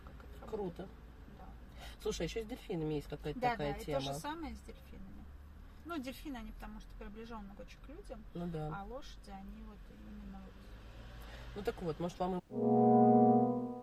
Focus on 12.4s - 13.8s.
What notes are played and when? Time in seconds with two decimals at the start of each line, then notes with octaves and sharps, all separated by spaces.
12.52 B2 G#3 A#3 B3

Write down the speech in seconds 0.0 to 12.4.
как это работает. Круто. Да. Слушай, еще с дельфинами есть какая-то Да, такая да, тема. то же самое с дельфинами. Ну, дельфины, они потому что приближены очень к людям, Ну да. а лошади, они вот именно вот... Ну так вот, может, вам